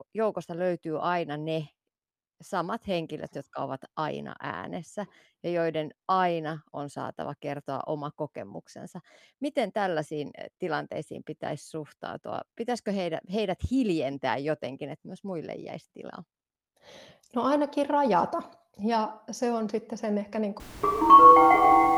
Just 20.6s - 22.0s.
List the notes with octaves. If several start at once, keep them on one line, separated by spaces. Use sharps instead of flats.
G#4 D6
E4
C#6
B4
E4 G5
G#4 F#5
G5
E4